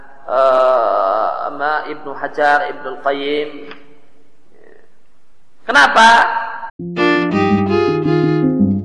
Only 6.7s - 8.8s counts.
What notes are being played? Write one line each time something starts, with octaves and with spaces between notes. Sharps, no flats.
F3
D4 F4 A#4
F3
G2 D#4 G4
G2
F4 G4 G#4
D#3
D#3 F4 G#4
D#3
C4
G2